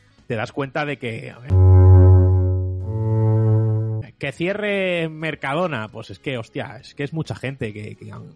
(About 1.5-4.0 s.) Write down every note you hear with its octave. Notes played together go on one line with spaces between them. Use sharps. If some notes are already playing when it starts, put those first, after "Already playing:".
Already playing: F#2
A2